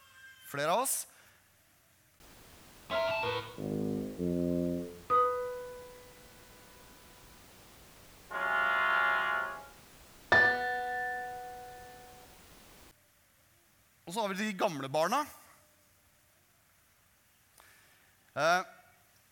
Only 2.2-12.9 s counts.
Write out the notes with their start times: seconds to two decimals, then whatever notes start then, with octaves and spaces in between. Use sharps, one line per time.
2.91 C#4 A#4 E5 C6 F6
3.07 G2 A5
3.23 A2 A#4 B4
3.58 G#1
4.18 F2
5.10 B4 D#6
8.30 C3 F#3 G#3 C#4 F4
10.32 B3 A6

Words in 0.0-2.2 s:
flere av oss.